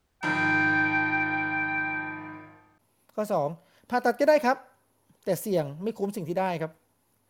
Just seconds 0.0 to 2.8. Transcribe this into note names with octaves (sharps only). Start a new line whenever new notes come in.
G#1 D#3 F3 G5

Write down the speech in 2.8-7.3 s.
ข้อ 2 ผ่าตัดก็ได้ครับ แต่เสี่ยงไม่คุ้มสิ่งที่ได้ครับ